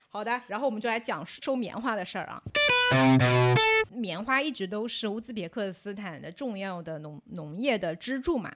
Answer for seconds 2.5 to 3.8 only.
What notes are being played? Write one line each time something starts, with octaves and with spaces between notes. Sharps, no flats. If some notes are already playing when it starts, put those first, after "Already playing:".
D5
B4
C3
B2
A4